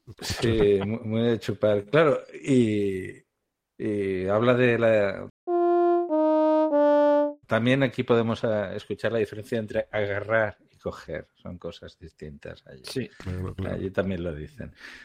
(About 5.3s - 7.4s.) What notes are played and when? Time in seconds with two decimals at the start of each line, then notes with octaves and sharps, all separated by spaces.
5.48 F4
6.11 D#4
6.72 D4